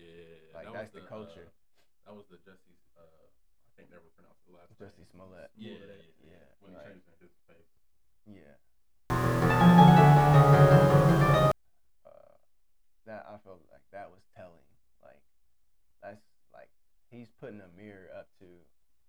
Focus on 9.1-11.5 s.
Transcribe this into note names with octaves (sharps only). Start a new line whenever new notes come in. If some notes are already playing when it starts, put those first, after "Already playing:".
Already playing: E2 B2 C6
E1
E1
A5
F3 G#5
A5
D3 G#5
F#5
D2 E5
D2
C#3 D#5
F#2 C5
E3 C5
G1
E3 C5
D5
C#3
D#5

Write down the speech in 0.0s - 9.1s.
yeah, yeah. Like That that's was the culture. Uh, that was the Jesse. Uh, I can't never pronounce the last name. Smollett. Yeah, yeah, yeah. Yeah, When like- he changed his face. Yeah.